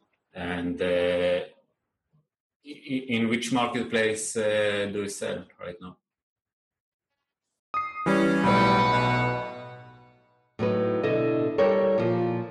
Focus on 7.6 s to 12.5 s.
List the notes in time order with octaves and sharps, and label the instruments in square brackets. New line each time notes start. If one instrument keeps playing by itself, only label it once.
[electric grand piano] D#6 C7
[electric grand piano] E3 G3 [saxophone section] C#4
[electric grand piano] B1 A2 [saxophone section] G3 [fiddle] B4 F#5
[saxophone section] B2
[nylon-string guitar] A2 F#3 D#4 B4
B2 D3 E4 A4 D#5
G3 E4 G4 A4 A#4 C#5
A#2 F3